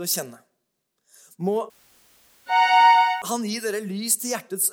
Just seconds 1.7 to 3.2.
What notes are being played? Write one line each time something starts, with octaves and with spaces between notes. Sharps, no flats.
F#5 A#5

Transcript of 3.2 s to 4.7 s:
Han gi dere lys til hjertets